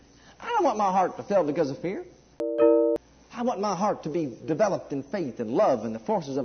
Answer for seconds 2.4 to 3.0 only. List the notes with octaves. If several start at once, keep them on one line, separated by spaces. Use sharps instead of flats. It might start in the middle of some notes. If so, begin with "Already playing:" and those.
Already playing: E4 A#4 D5
E4 A#4 D5